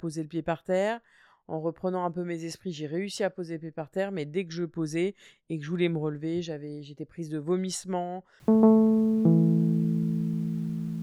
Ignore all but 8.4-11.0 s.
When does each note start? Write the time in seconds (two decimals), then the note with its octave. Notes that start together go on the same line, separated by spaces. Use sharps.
8.48 A3
8.63 A3
9.25 E3